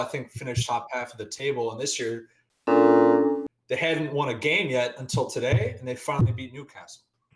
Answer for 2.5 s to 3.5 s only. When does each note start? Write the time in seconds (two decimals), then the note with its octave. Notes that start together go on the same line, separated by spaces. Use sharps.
2.67 A#2 C#4 D4 A4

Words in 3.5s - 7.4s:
they hadn't won a game yet until today, and they finally beat Newcastle.